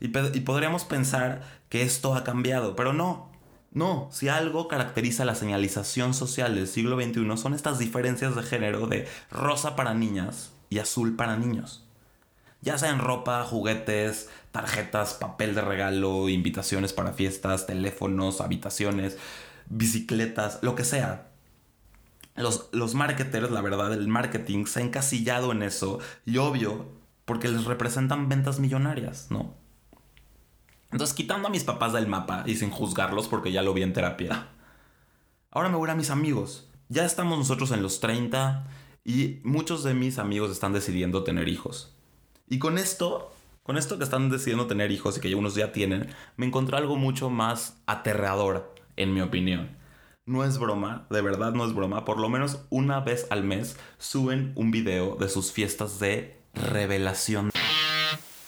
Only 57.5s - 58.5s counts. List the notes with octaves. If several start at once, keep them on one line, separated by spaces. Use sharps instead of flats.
F2
A2
D#3